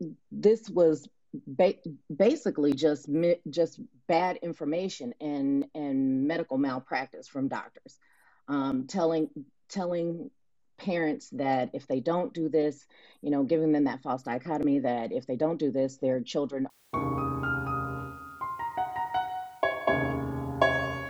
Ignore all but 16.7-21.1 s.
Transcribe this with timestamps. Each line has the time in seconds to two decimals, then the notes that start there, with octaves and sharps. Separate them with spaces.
16.93 F1 D#2 C#3 C#6
17.18 D#6
17.43 F6
17.67 D#6
18.41 C6
18.59 A#5
18.77 F#5
18.96 A#5
19.14 F#5
19.63 C#5
19.87 F1 D#2 C#3 C#5
20.62 C#5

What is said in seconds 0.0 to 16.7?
this was ba- basically just just bad information and and medical malpractice from doctors, um, telling telling parents that if they don't do this, you know, giving them that false dichotomy that if they don't do this, their children